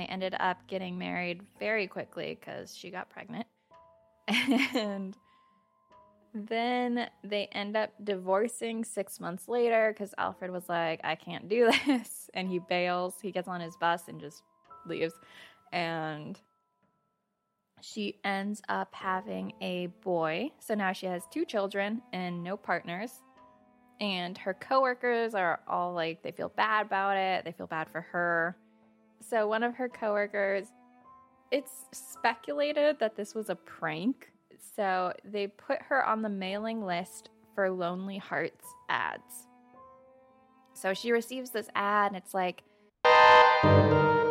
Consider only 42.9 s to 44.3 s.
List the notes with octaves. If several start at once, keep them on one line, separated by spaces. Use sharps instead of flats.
B4 D#5 G5 A5 A#5 C6
G2 D3 D#4
A#4